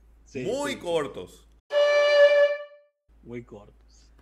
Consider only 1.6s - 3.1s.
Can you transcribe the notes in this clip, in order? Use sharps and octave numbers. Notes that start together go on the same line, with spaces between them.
D5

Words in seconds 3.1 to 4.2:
Muy cortos.